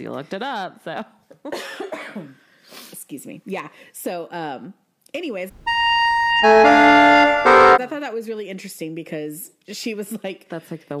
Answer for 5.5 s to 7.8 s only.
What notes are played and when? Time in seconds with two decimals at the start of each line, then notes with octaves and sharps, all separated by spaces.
5.67 A#5
6.43 A3 G#5
6.64 D4 F5
7.45 B3 G4 A4 A#4 C5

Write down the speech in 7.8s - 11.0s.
i thought that was really interesting because she was like That's, like, the